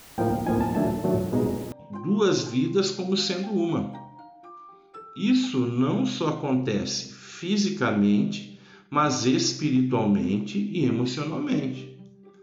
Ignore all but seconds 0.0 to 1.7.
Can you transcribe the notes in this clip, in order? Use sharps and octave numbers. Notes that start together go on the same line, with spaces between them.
A2 F3 A#3 D#4 G5
A2 F3 A#3 D#4 G#5
A5
D#3 F#3 A3 D4 A5
D#3 F#3 A3 D4
B2 G#3 B3 D#4